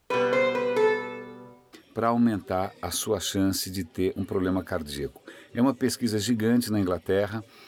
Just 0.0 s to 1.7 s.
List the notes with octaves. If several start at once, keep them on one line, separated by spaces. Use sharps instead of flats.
B2 G3 B4
C5
B4
A4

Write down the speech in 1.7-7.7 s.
para aumentar a sua chance de ter um problema cardíaco. É uma pesquisa gigante na Inglaterra.